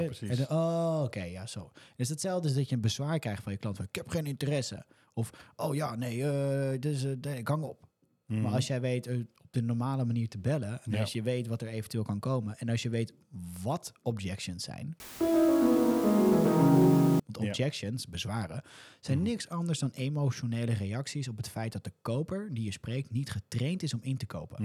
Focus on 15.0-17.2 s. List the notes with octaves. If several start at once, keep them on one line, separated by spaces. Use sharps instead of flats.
E4
D#4
C#4
B3
A#3
A#3
G#3
F#3
E3
D#3
C#3
F#3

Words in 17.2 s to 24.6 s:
want Ja. objections, bezwaren... zijn Mhm. niks anders dan emotionele reacties... op het feit dat de koper die je spreekt... niet getraind is om in te kopen.